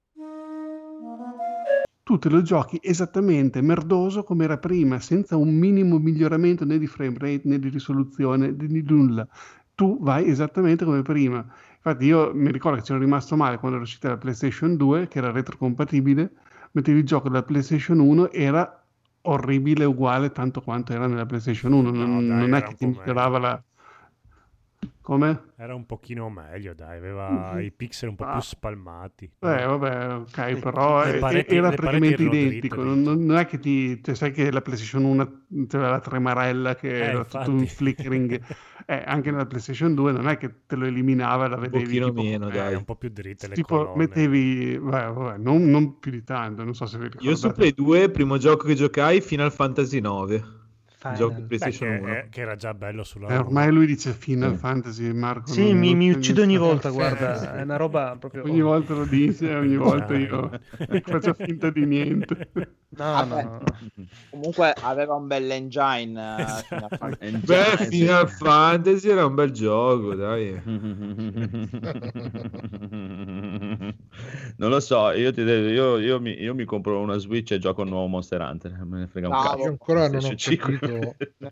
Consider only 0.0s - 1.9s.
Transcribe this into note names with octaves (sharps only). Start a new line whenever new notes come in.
D#4
A#3
B3
F5
C#5 D5